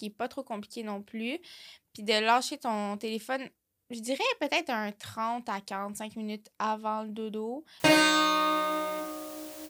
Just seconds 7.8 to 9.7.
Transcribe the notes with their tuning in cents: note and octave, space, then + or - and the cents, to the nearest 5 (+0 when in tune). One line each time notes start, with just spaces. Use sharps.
F#3 +0 D#4 -20